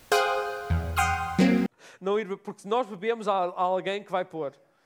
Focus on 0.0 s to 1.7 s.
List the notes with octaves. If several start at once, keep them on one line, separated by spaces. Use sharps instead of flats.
G#4 C5 F5 G5 D#6 F#6
E2
F#5 G5 C6 D#6 F6
F#3 A#3 C4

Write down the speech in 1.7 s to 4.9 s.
não ir, porque nós bebemos, há, alguém que vai pôr.